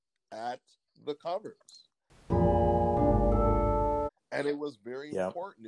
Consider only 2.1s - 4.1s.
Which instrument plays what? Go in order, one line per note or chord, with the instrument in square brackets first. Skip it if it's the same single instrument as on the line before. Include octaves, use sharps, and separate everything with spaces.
[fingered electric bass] A1 F2 [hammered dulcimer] A#2 G#3 B5
[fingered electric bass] G1 C2 G#2 [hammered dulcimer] D4
[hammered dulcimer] A4